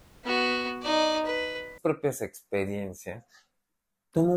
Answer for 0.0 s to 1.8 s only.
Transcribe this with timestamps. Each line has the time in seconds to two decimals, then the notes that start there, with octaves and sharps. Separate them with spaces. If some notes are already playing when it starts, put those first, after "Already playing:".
0.24 B3 F#4
0.82 D#4 D5
1.26 B4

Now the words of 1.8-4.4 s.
propias experiencias, tomó